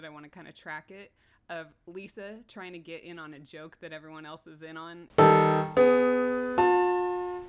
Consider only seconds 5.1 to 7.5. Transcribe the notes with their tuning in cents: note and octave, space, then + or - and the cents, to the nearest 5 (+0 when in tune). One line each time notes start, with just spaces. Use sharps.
D#3 +10 G3 +0 A4 +0
B3 +25 G#4 +0
F4 +45 A5 +20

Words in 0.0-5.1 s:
I want to kind of track it of Lisa trying to get in on a joke that everyone else is in on